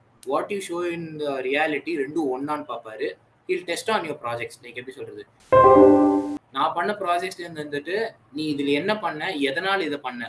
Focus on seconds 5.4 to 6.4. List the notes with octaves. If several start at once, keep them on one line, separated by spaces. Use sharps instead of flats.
C5
G4
D4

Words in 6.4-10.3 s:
நான் பண்ண ப்ராஜெக்ட்ஸ்லேருந்து வந்துட்டு நீ இதில் என்ன பண்ண எதனால் இதை பண்ண?